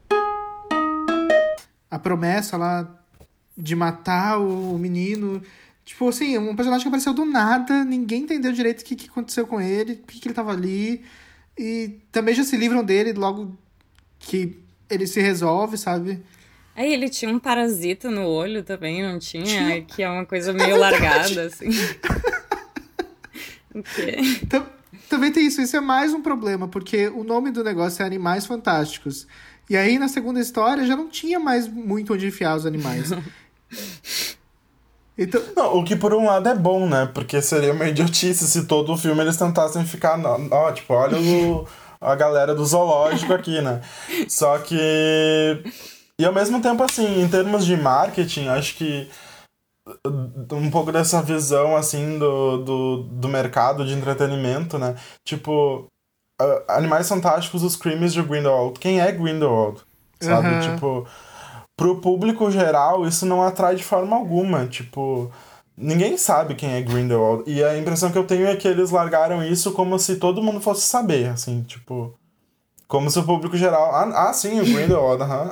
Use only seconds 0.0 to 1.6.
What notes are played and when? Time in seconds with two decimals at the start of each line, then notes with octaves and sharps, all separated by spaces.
0.11 G#4
0.71 D#4
1.08 E4
1.30 D#5